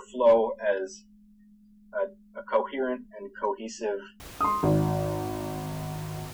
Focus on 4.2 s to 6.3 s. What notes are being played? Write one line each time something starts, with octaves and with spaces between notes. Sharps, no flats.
C6 D#6
G#1